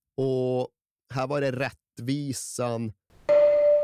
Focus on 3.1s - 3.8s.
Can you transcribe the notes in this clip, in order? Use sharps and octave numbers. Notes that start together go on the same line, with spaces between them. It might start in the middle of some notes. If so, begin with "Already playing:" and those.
D5